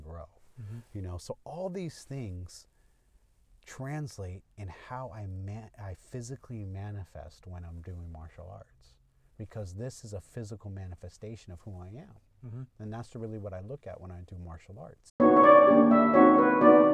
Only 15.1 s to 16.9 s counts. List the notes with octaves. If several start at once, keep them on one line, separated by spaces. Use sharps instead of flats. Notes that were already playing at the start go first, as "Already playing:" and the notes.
B3 D#4 F#4 C#5
C#5
D5
A#3 D4 G4
E5
C4 D#4 F#4 C#5
B4
B3 D#4 F#4 D5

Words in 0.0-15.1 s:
grow? Mm-hmm. You know, so all these things translate in how I, man- I physically manifest when I'm doing martial arts because this is a physical manifestation of who I am. Mm-hmm. And that's really what I look at when I do martial arts.